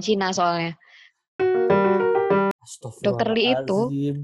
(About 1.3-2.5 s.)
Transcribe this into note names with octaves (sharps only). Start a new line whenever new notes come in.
F#4
A#3
G3
F#4
A#4
G4
G3